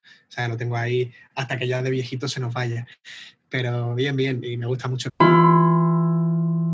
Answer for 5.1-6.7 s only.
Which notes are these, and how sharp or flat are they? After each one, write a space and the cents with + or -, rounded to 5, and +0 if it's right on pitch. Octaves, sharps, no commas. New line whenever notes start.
E3 +10 F4 +0 B5 +30